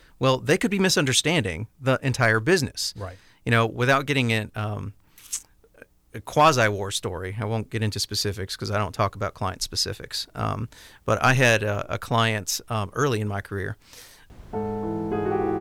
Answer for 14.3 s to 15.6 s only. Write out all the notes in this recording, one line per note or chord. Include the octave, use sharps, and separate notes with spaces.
G#2 A4
E3
G#2 G#4
F#4
G4
E3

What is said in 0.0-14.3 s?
Well, they could be misunderstanding the entire business. Right. You know, without getting in um, a quasi war story, I won't get into specifics because I don't talk about client specifics. Um, but I had a, a client um, early in my career